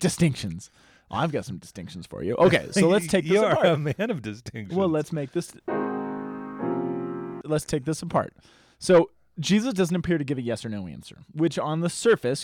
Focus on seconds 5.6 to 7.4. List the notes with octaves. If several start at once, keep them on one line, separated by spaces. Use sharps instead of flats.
D#3 G#3 C4 D#4 F#4
C3 F3 A#3 C#4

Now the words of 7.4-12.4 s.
Let's take this apart. So Jesus doesn't appear to give a yes or no answer, which on the surface